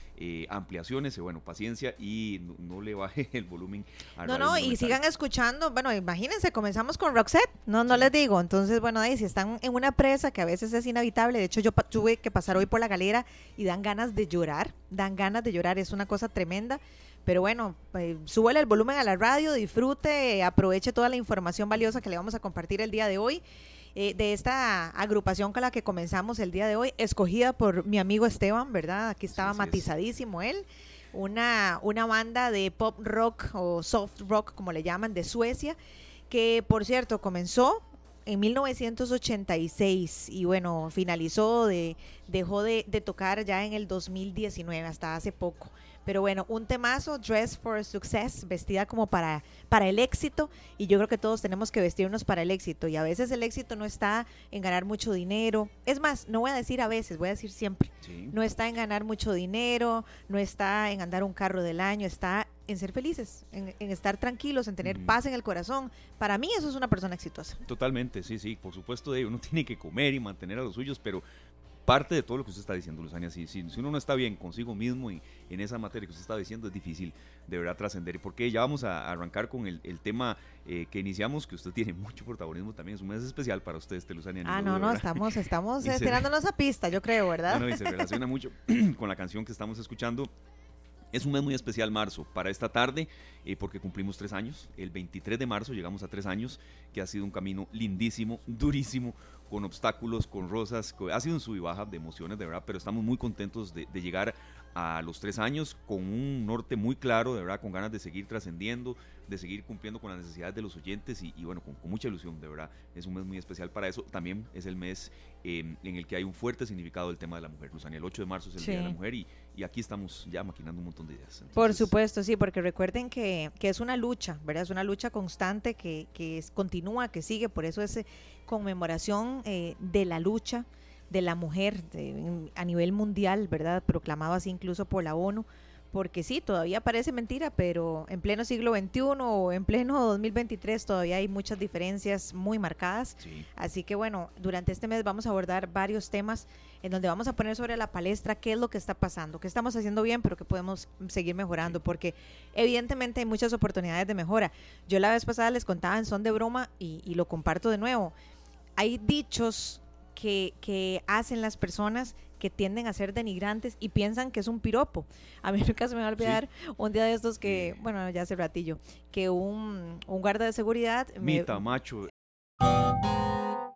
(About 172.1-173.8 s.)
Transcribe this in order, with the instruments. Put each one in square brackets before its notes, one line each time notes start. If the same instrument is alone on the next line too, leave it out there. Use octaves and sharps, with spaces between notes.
[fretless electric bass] A#1 G2 E3 [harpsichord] B2 D4 [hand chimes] G5 [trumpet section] D#6
[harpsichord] G#3 [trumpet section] B3 C5 A#5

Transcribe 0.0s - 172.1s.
eh, ampliaciones, bueno, paciencia y no le baje el volumen no, no, y sigan escuchando. Bueno, imagínense, comenzamos con Roxette, no, no les digo. Entonces, bueno, ahí si están en una presa que a veces es inevitable, de hecho yo tuve que pasar hoy por la galera y dan ganas de llorar, dan ganas de llorar, es una cosa tremenda. Pero bueno, eh, súbele el volumen a la radio, disfrute, aproveche toda la información valiosa que le vamos a compartir el día de hoy. Eh, de esta agrupación con la que comenzamos el día de hoy, escogida por mi amigo Esteban, ¿verdad? Aquí estaba matizadísimo él una, una banda de pop rock o soft rock, como le llaman, de Suecia, que por cierto comenzó en 1986 y bueno, finalizó, de, dejó de, de tocar ya en el 2019, hasta hace poco. Pero bueno, un temazo, Dress for Success, vestida como para, para el éxito. Y yo creo que todos tenemos que vestirnos para el éxito. Y a veces el éxito no está en ganar mucho dinero. Es más, no voy a decir a veces, voy a decir siempre. No está en ganar mucho dinero, no está en andar un carro del año, está en ser felices, en, estar tranquilos, en tener paz en el corazón. Para mí eso es una persona exitosa. Totalmente, sí, sí, por supuesto, uno tiene que comer y mantener a los suyos, pero parte de todo lo que usted está diciendo, Luzania. Si, si, uno no está bien consigo mismo y en esa materia que usted está diciendo, es difícil de verdad trascender. Porque ya vamos a arrancar con el, tema eh, que iniciamos, que usted tiene mucho protagonismo también. Es un mes especial para usted, este Luzania. Ah, no, no, estamos, estamos tirándonos a pista, yo creo, ¿verdad? Bueno, y se relaciona mucho con la canción que estamos escuchando. Es un mes muy especial marzo para esta tarde eh, porque cumplimos tres años. El 23 de marzo llegamos a tres años, que ha sido un camino lindísimo, durísimo, con obstáculos, con rosas. Ha sido un sub y baja de emociones, de verdad, pero estamos muy contentos de, llegar a los tres años con un norte muy claro, de verdad, con ganas de seguir trascendiendo, de seguir cumpliendo con las necesidades de los oyentes y, bueno, con, mucha ilusión, de verdad. Es un mes muy especial para eso. También es el mes em, en el que hay un fuerte significado del tema de la mujer. Luzania, el 8 de marzo es el Día de la Mujer y, y, aquí estamos ya maquinando un montón de ideas. Por supuesto, sí, porque recuerden que, que, es una lucha, ¿verdad? Es una lucha constante que, que es, continúa, que sigue, por eso es conmemoración eh, de la lucha de la mujer a nivel mundial, ¿verdad? Proclamado así incluso por la ONU, porque sí, todavía parece mentira, pero en pleno siglo XXI o en pleno 2023 todavía hay muchas diferencias muy marcadas. Así que bueno, durante este mes vamos a abordar varios temas en donde vamos a poner sobre la palestra qué es lo que está pasando, qué estamos haciendo bien, pero que podemos seguir mejorando, porque evidentemente hay muchas oportunidades de mejora. Yo la vez pasada les contaba en son de broma y, y lo comparto de nuevo hay dichos que, que, hacen las personas que tienden a ser denigrantes y piensan que es un piropo. A mí nunca se me va a olvidar un día de estos que, bueno, ya hace ratillo, que un, un guarda de seguridad... Mita, macho.